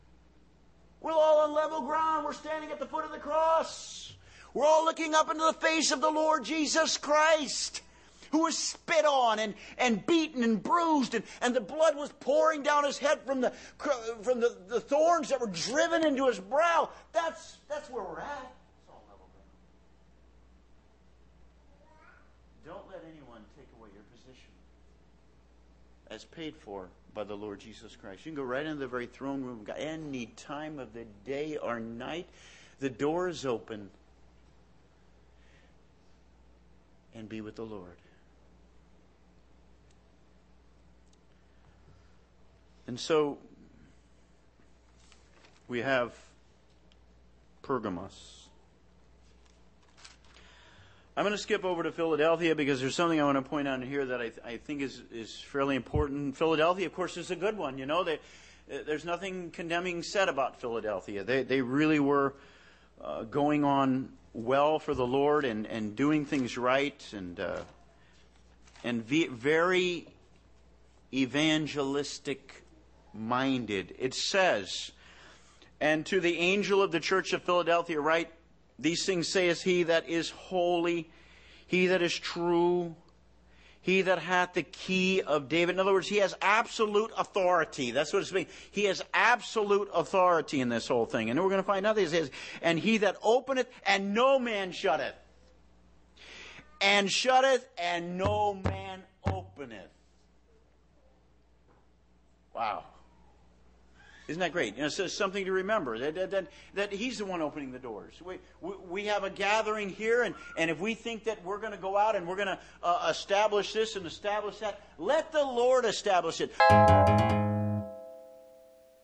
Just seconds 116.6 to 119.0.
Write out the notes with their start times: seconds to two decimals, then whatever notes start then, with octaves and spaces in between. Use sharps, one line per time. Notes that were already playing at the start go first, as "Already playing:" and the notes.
Already playing: C5 E5 G#5 C6
116.70 G#2
116.88 G2
117.07 G#2
117.18 A2
117.29 G#2